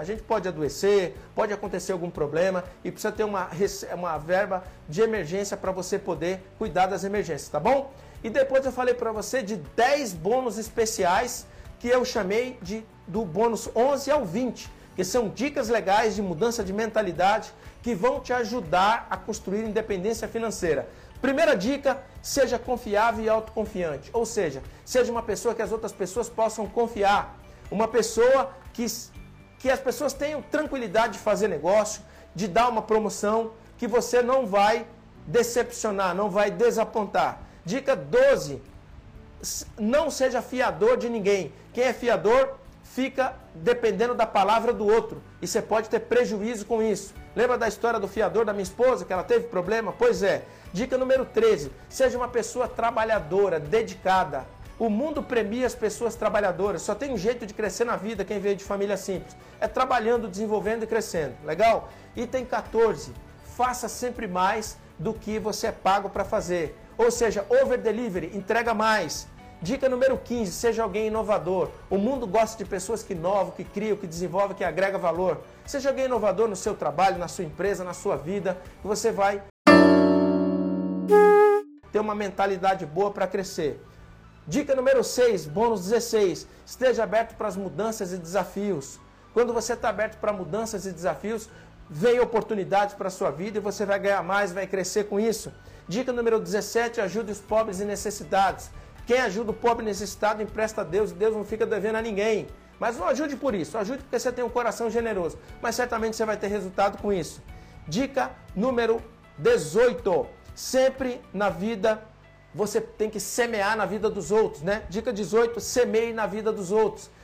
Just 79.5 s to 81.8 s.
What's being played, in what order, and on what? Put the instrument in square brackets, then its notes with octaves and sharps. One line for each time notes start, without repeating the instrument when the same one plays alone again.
[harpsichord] F#2 E4 [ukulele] D4
[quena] G#4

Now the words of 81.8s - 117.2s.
ter uma mentalidade boa para crescer. Dica número 6, bônus 16. Esteja aberto para as mudanças e desafios. Quando você está aberto para mudanças e desafios, vem oportunidades para a sua vida e você vai ganhar mais, vai crescer com isso. Dica número 17, ajude os pobres e necessitados. Quem ajuda o pobre necessitado empresta a Deus e Deus não fica devendo a ninguém. Mas não ajude por isso, ajude porque você tem um coração generoso. Mas certamente você vai ter resultado com isso. Dica número 18. Sempre na vida você tem que semear na vida dos outros, né? Dica 18, semeie na vida dos outros.